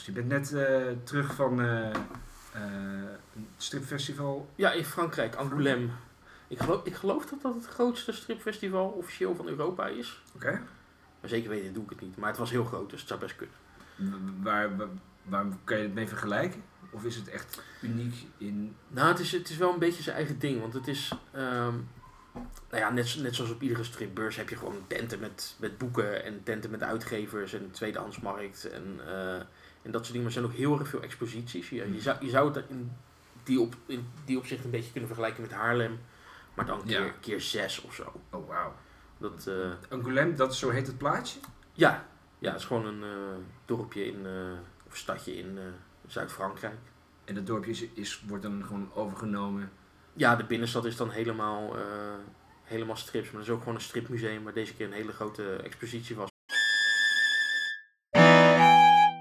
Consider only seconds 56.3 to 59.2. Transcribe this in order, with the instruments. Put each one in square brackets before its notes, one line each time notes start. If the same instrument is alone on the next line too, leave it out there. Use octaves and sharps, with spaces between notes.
[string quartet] G#6 A6
[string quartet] E3 B3 D#4 [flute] D5
[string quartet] G5 [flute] G#5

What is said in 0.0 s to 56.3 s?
Je bent net eh, terug van eh, een stripfestival. ja, in Frankrijk, Angoulême. Ik geloof, ik geloof dat dat het grootste stripfestival officieel van Europa is. Oké. Maar zeker weten doe ik het niet. Maar het was heel groot, dus het zou best kunnen. Waar, waar, waar kan je het mee vergelijken? Of is het echt uniek in... Nou, het is, het is wel een beetje zijn eigen ding. Want het is... ehm, nou ja, net, net zoals op iedere stripbeurs heb je gewoon tenten met, met boeken en tenten met uitgevers en tweedehandsmarkt en, eh, en dat soort dingen. Maar er zijn ook heel erg veel exposities. Je, je, zou, je zou het in die, op, in die opzicht een beetje kunnen vergelijken met Haarlem. Maar dan keer, Ja. keer zes of zo. Oh, wauw. Dat, eh, Angoulême, dat zo heet het plaatje? ja, ja, het is gewoon een eh, dorpje in, of stadje in Zuid-Frankrijk. En dat dorpje is, is, wordt dan gewoon overgenomen. Ja, de binnenstad is dan helemaal, eh, helemaal strips. Maar er is ook gewoon een stripmuseum waar deze keer een hele grote expositie was